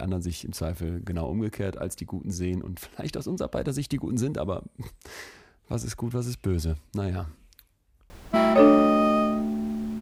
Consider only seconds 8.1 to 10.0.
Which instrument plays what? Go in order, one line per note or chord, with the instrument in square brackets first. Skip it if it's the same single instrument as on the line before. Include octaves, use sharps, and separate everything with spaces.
[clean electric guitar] A3 F#4 G5 [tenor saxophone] E4
[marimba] D4 A4 C#5 [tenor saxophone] D#5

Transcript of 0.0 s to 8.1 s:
anderen sich im Zweifel genau umgekehrt als die Guten sehen und vielleicht aus unserer beider Sicht die Guten sind, aber was ist gut, was ist böse? Naja.